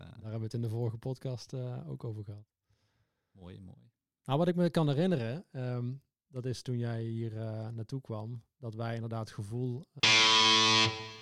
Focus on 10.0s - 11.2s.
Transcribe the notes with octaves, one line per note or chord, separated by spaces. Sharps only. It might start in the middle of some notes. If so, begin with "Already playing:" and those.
A2